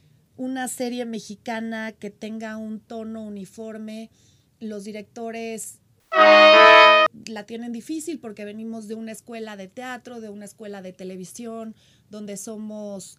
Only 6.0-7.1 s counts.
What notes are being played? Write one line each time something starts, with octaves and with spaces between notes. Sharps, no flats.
G#3 D#4 F#4 D#5
A3 E4